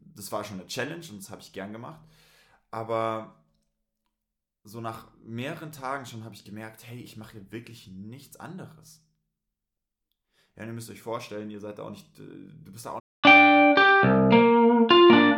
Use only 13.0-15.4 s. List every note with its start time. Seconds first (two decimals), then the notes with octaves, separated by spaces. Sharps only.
13.25 D4 G5
13.77 G4
14.03 C2
14.32 A#3
14.91 F4
15.10 A#3 D4